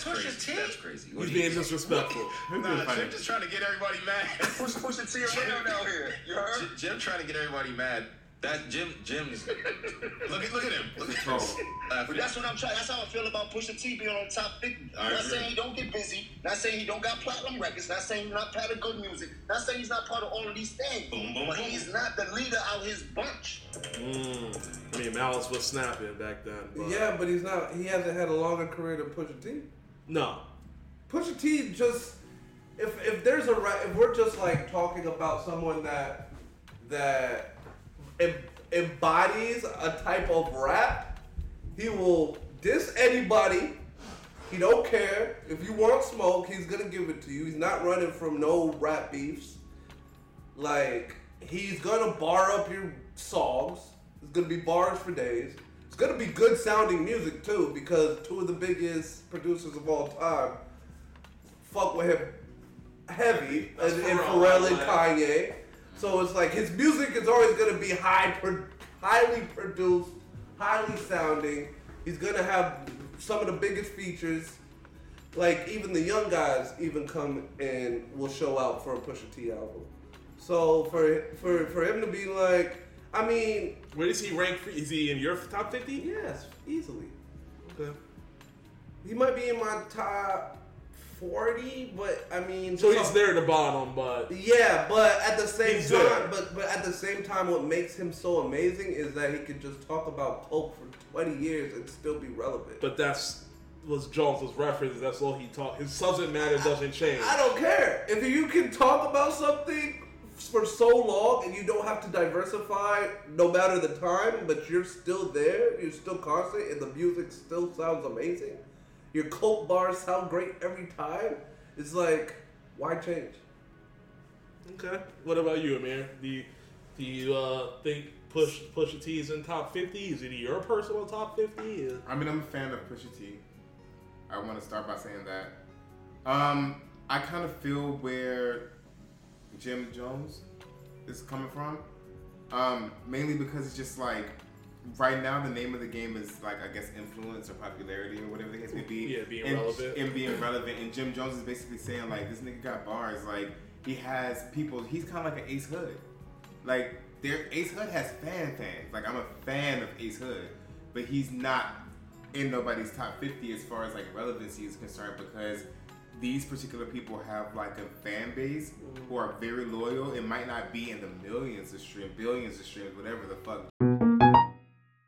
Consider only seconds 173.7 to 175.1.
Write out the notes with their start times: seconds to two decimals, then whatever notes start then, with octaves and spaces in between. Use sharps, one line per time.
173.80 B2
174.01 A#3
174.20 B2 G#5
174.34 A#5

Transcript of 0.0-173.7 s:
Pusha crazy. T? That's crazy. What He's do you- being disrespectful. Nah, Jim just trying to get everybody mad. Push Pusha T around out here. You heard? Jim, Jim trying to get everybody mad. That Jim, Jim's. Look at, look at him. Look at him. But that's what I'm trying. That's how I feel about Pusha T being on top 50. I not agree. saying he don't get busy. Not saying he don't got platinum records. Not saying he's not part of good music. Not saying he's not part of all of these things. Boom, boom, but boom. he's not the leader of his bunch. Mm. I mean, Malice was snapping back then. But Yeah, but he's not. He hasn't had a longer career than Pusha T. No. Pusha T just if if there's a ra- if we're just like talking about someone that that em- embodies a type of rap, he will diss anybody. He don't care if you want smoke. He's gonna give it to you. He's not running from no rap beefs. Like he's gonna bar up your songs. It's gonna be bars for days. It's gonna be good sounding music too, because two of the biggest producers of all time fuck with him heavy, and, and Pharrell and Kanye. So it's like his music is always gonna be high, pro- highly produced, highly sounding. He's gonna have some of the biggest features. Like even the young guys even come and will show out for a Pusha T album. So for for for him to be like, I mean, Where does he rank? For, is he in your top 50? yes, easily. Okay. He might be in my top forty, but I mean, So he's there at the bottom, but Yeah, but at the same time, there. but but at the same time, what makes him so amazing is that he could just talk about Coke for twenty years and still be relevant. but that's was Jones' was reference. That's all he taught. His subject matter doesn't change. I don't care if you can talk about something for so long and you don't have to diversify no matter the time, but you're still there, you're still constant, and the music still sounds amazing. Your Coke bars sound great every time. It's like, why change? Okay. What about you, Amir? The Do you uh, think Push Pusha T is in top fifty? Is it your personal top fifty? I mean, I'm a fan of Pusha T. I want to start by saying that. Um, I kind of feel where Jim Jones is coming from. Um, mainly because it's just like right now the name of the game is like I guess influence or popularity or whatever the case may be. Yeah, being and, relevant. And being relevant. And Jim Jones is basically saying like this nigga got bars. Like he has people. He's kind of like an Ace Hood. Like there, Ace Hood has fan fans. Like I'm a fan of Ace Hood, but he's not in nobody's top 50 as far as like relevancy is concerned because these particular people have like a fan base mm-hmm. who are very loyal. It might not be in the millions of streams, billions of streams, whatever the fuck